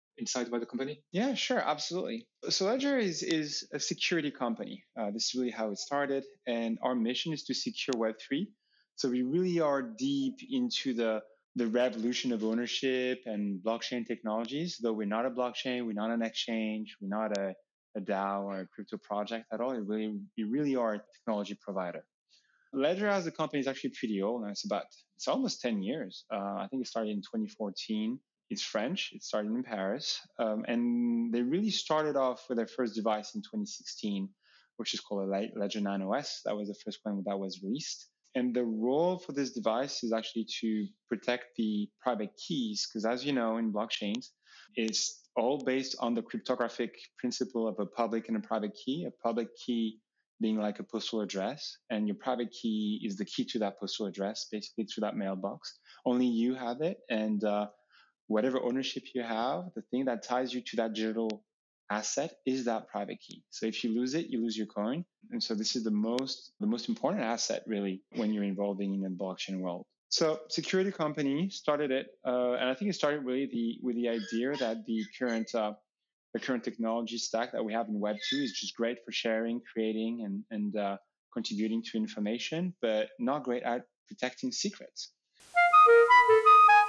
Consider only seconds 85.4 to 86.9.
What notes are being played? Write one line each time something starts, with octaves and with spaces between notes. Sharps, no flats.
F5
D#6
A#4
B5
A4
D#6
G#5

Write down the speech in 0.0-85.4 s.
insight about the company? Yeah, sure, absolutely. So Ledger is is a security company. Uh, this is really how it started, and our mission is to secure Web three. So we really are deep into the the revolution of ownership and blockchain technologies. Though we're not a blockchain, we're not an exchange, we're not a, a DAO or a crypto project at all. It really, we really are a technology provider. Ledger as a company is actually pretty old. It's about it's almost 10 years. Uh, I think it started in 2014 it's French. It started in Paris. Um, and they really started off with their first device in 2016, which is called a Ledger Nano S. That was the first one that was released. And the role for this device is actually to protect the private keys, because as you know, in blockchains, it's all based on the cryptographic principle of a public and a private key. A public key being like a postal address, and your private key is the key to that postal address, basically to that mailbox. Only you have it, and uh, whatever ownership you have, the thing that ties you to that digital asset is that private key. So if you lose it, you lose your coin. And so this is the most, the most important asset really when you're involving in the blockchain world. So security company started it, uh, and I think it started really the, with the idea that the current, uh, the current technology stack that we have in Web 2 is just great for sharing, creating, and, and uh, contributing to information, but not great at protecting secrets.